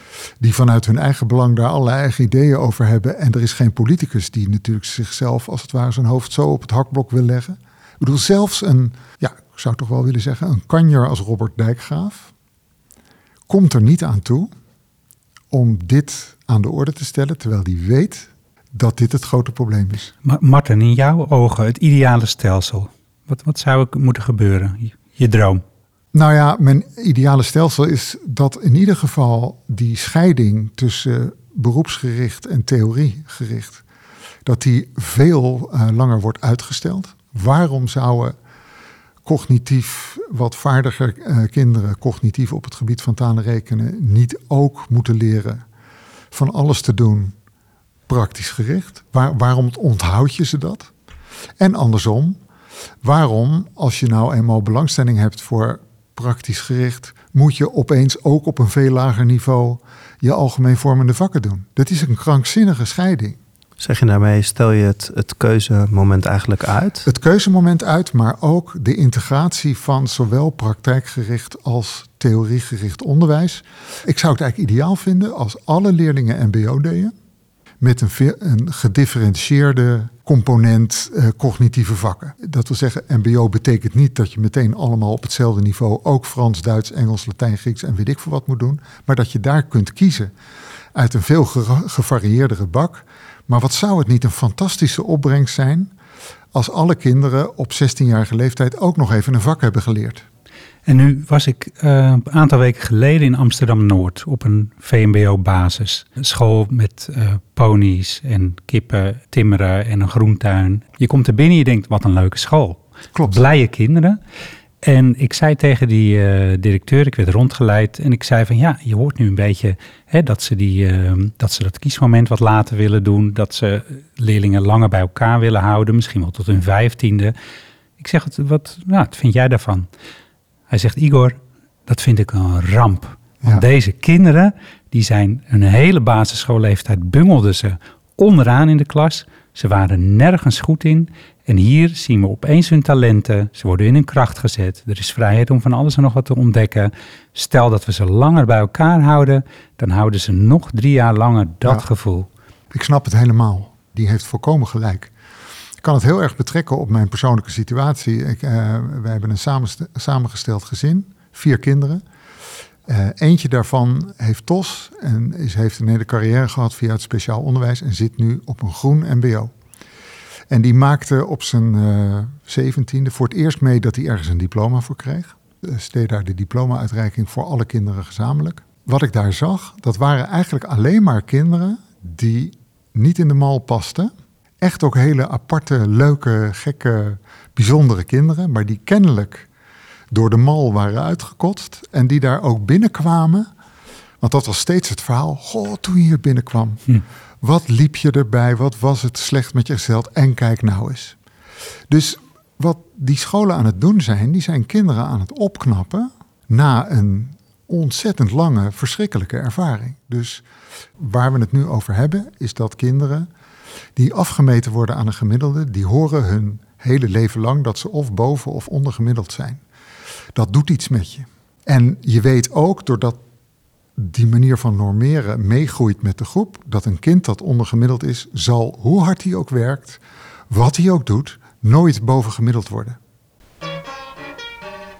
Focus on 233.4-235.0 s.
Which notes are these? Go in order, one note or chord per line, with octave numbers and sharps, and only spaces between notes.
D#3 C#5
A#3 C4
F2 C#3 C#4
A#4
F#3